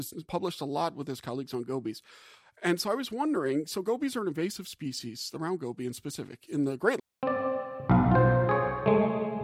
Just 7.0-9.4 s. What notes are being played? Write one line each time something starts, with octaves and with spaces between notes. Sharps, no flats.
C4 D5
B1 F5
F4 C5
G#4 C#5
G#3 A3